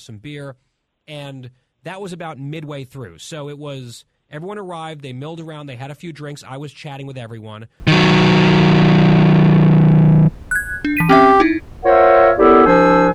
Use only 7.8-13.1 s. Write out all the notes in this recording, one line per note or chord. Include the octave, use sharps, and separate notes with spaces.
D#3 F#3
F#6 G#6
D4
E3 B6 D#7
C4 C#4 G4 E5
D#4 E4
F4 A#4 C5 C#5 E5 F#5
F#2 B3 E4 G4 A4 D5
C2 F3 D4 C5 G#5 E6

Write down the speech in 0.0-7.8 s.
some beer. And that was about midway through. So it was everyone arrived, they milled around, they had a few drinks. I was chatting with everyone.